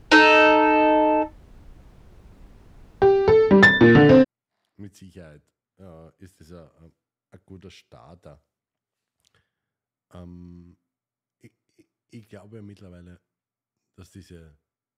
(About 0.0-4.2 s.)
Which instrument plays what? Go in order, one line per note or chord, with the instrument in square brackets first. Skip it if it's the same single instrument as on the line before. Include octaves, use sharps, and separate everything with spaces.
[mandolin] D#4 A4
[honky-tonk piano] G4
A4
G3
A6
A#2
D3
C4